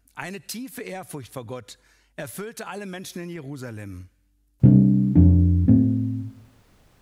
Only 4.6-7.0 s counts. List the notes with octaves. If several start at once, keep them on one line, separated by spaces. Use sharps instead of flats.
C3 G3 D4
F2 F3 D4
A2 A3 C4